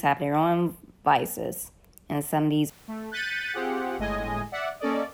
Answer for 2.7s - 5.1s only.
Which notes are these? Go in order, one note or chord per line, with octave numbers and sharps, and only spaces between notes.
A3
F#6 G6 A6 B6 C#7 D#7
C4 F4 G4 G#4 F#5
G1 A2 G#3 D#5 G#5
D5 E5 F#5
A#3 C#4 A4 D5 D#5